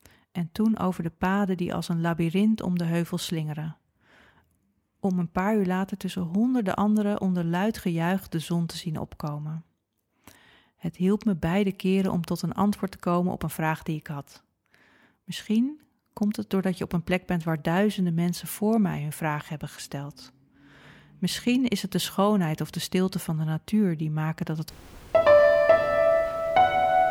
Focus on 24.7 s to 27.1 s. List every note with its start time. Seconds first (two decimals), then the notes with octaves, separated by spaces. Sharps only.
25.15 E5
25.26 D5
25.69 E5
26.56 F#5